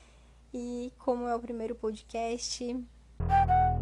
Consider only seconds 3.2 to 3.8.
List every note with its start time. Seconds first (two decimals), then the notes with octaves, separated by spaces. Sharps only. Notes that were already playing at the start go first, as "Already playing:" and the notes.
Already playing: E1 E2 B2
3.30 G5
3.48 F#5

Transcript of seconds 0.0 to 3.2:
E como é o primeiro podcast,